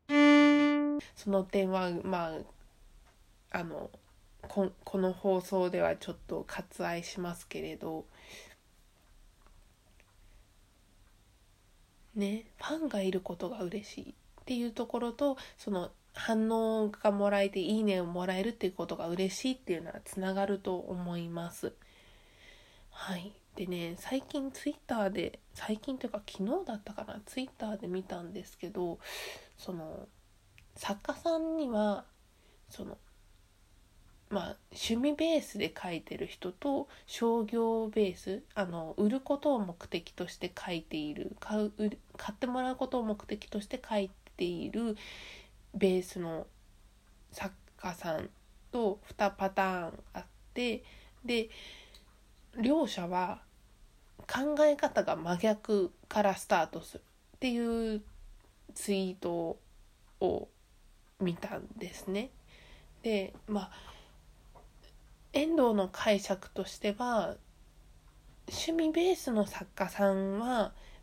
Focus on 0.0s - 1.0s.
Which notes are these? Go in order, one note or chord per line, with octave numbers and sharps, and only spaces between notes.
D4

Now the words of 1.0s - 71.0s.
その点はまああのここの放送ではちょっと割愛しますけれどねファンがいることが嬉しいっていうところとその反応がもらえていいねをもらえるっていうことが嬉しいっていうのはつながると思います。はいでね最近ツイッターで最近というか昨日だったかなツイッターで見たんですけどその作家さんにはそのまあ趣味ベースで書いてる人と商業ベースあの売ることを目的として書いている買う買ってもらうことを目的として書いているベースの作家さん と2パターンあっ てで両者は考え方が真逆からスタートするっていうツイートを見たんですね。でまあ遠藤の解釈としては趣味ベースの作家さんは